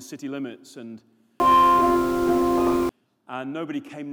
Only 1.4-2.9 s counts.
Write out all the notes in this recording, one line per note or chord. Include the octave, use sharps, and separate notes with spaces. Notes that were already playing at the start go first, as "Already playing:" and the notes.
Already playing: G3 C4 F4 C6
G3 C4 F4
G3 C4 F4
D#6
D6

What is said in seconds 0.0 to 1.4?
city limits, and,